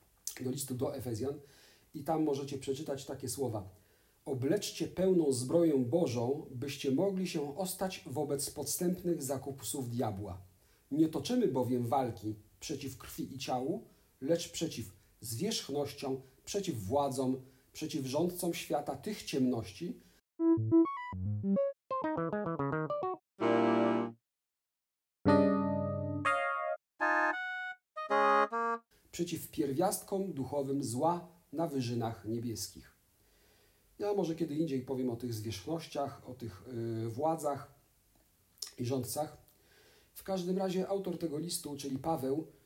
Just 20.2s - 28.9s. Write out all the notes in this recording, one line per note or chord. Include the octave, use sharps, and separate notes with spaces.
E4
A2
E4
C#6
B5
F#2
G#2
G3
C#5
C5
D#4
E3
G#3
E3
C#3
D#3
D5
F#4
A#2 G3 A#3 D4 E4
G2 C#3 D4 D#5
C#5 D#5 F5
D#4 F4 G#5 A5
F#5
D#5
G#3 C#4 G#4 D#5
A#3